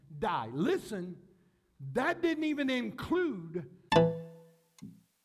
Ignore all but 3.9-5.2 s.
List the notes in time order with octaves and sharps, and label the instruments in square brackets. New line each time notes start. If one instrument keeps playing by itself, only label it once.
[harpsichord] E3 A5